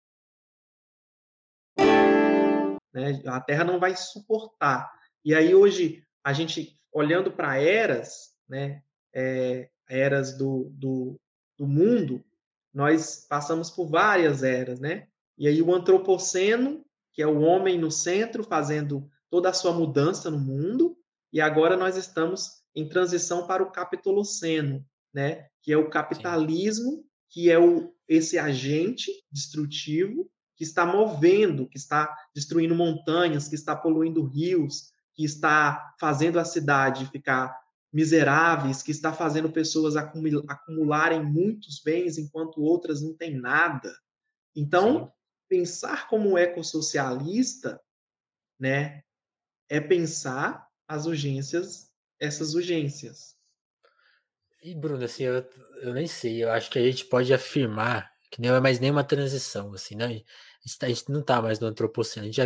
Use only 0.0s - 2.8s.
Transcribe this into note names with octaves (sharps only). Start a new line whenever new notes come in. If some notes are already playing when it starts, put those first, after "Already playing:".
F3 G3 A3 D4 E4 G4